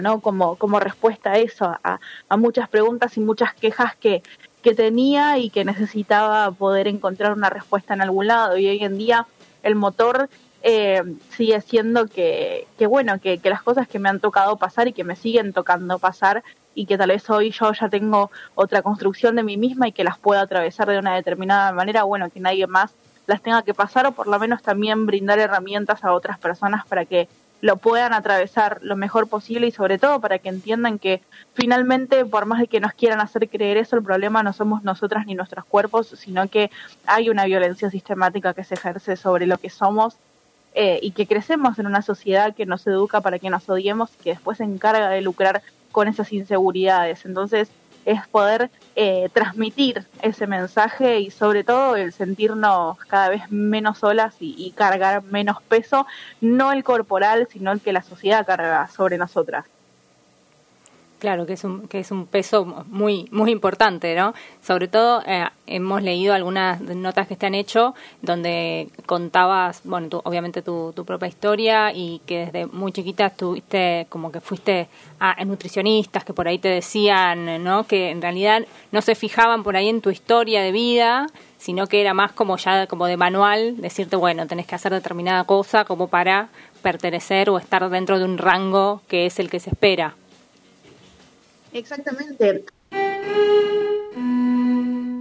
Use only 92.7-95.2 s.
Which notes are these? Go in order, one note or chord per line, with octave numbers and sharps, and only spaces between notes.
G4
G#4
B3